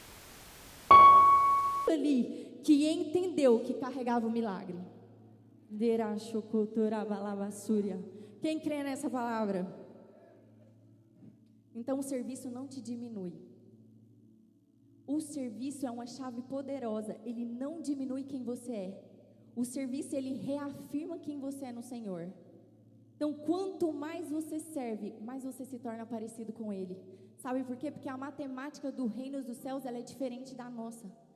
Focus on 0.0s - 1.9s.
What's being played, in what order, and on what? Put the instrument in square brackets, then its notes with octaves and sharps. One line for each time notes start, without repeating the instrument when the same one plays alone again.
[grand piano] C#6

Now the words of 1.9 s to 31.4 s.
ali, que entendeu que carregava o milagre. Quem crê nessa palavra? Então o serviço não te diminui. O serviço é uma chave poderosa, ele não diminui quem você é. O serviço ele reafirma quem você é no Senhor. Então, quanto mais você serve, mais você se torna parecido com Ele. Sabe por quê? Porque a matemática do reino dos céus ela é diferente da nossa.